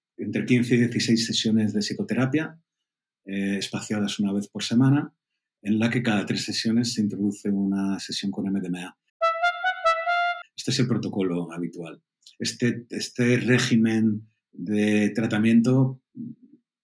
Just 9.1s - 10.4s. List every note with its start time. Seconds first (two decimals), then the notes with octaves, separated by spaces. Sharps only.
9.21 E5
9.42 F5
9.63 F#5
9.84 E5
10.06 F5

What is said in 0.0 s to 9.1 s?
entre 15 y 16 sesiones de psicoterapia, eh, espaciadas una vez por semana, en la que cada tres sesiones se introduce una sesión con MDMA.